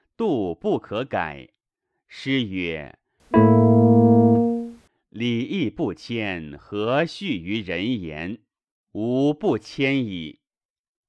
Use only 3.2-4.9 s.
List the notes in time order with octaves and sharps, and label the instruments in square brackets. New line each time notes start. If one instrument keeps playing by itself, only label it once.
[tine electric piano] A2 A3 E4 [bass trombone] A#3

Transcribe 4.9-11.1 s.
：“礼义不迁，何恤于人言？”吾不迁矣。